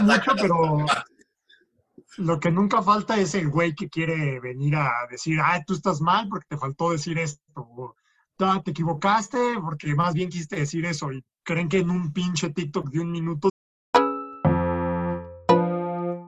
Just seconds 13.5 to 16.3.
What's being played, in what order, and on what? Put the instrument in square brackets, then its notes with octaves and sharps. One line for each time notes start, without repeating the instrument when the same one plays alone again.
[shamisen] C#4 G#4 B4 [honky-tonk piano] E6
[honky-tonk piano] F2
[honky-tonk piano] F3 [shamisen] D4 B4